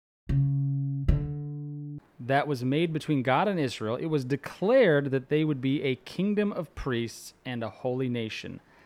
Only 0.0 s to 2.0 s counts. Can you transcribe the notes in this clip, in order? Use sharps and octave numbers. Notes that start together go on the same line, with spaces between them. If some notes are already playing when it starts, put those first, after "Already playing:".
C#3
D3